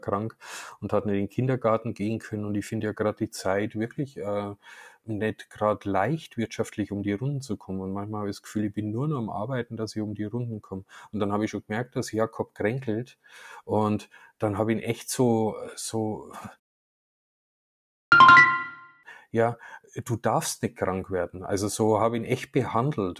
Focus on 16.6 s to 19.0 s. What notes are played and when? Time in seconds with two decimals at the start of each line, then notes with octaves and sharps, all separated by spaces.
18.12 F6
18.20 C6
18.28 F6
18.37 B6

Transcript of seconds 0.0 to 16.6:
krank und hat in den Kindergarten gehen können. Und ich finde ja gerade die Zeit wirklich äh, nicht gerade leicht wirtschaftlich um die Runden zu kommen. Und manchmal habe ich das Gefühl, ich bin nur noch am Arbeiten, dass ich um die Runden komme. Und dann habe ich schon gemerkt, dass Jakob kränkelt. Und dann habe ich ihn echt so, so,